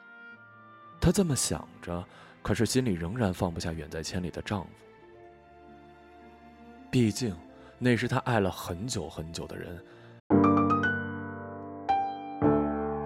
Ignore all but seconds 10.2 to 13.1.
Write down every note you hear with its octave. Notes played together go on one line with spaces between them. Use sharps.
G2 D3 G3 A#3
D6
D6
D#6
F#6
G5
D2 D3 A3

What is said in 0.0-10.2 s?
他这么想着，可是心里仍然放不下远在千里的丈夫。毕竟，那是他爱了很久很久的人，